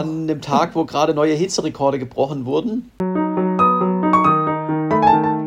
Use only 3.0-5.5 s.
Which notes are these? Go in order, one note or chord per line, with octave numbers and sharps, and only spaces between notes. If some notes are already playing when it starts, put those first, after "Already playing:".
Already playing: F#3
D#4
F#3
B3 D#6
F#3
D#4
C#6
D#3 D#6
D#4
D#3
A3 B5
G#5
A5
D#3
A5